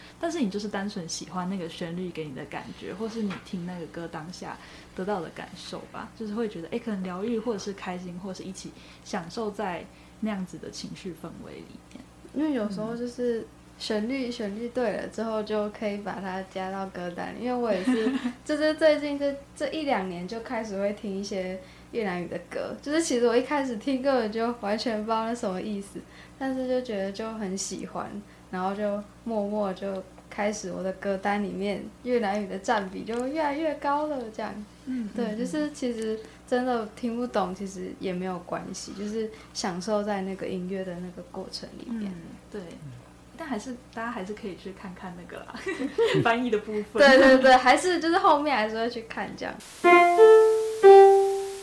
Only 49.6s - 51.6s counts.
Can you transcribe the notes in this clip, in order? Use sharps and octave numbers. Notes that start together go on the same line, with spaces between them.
F4
A4
G4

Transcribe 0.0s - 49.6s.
但是你就是单纯喜欢那个旋律给你的感觉，或是你听那个歌当下得到的感受吧，就是会觉得哎，可能疗愈，或者是开心，或者是一起享受在那样子的情绪氛围里面。因为有时候就是旋律，嗯、旋律对了之后，就可以把它加到歌单里。因为我也是，就是最近这这一两年就开始会听一些。越南语的歌，就是其实我一开始听根本就完全不知道那什么意思，但是就觉得就很喜欢，然后就默默就开始我的歌单里面越南语的占比就越来越高了，这样。嗯，对，就是其实真的听不懂，其实也没有关系，就是享受在那个音乐的那个过程里面。嗯、对，但还是大家还是可以去看看那个啦，翻译的部分。对对对，还是就是后面还是会去看这样。